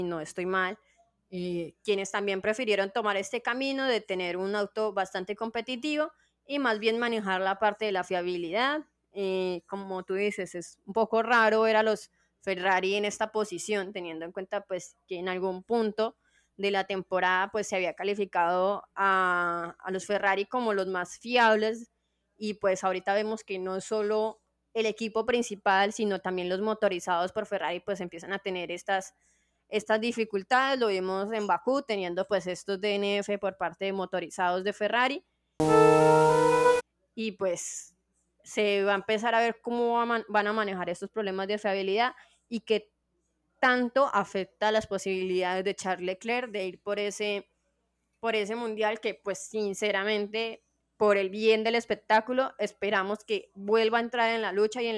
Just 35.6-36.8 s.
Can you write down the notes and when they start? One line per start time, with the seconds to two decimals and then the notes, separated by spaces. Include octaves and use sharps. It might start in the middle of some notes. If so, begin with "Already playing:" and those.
Already playing: D#3
35.69 A4
36.00 A#4
36.30 B4
36.51 B4
36.65 B4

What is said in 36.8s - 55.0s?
y pues se va a empezar a ver cómo van a manejar estos problemas de fiabilidad y qué tanto afecta las posibilidades de Charles Leclerc de ir por ese, por ese mundial que pues sinceramente por el bien del espectáculo esperamos que vuelva a entrar en la lucha y en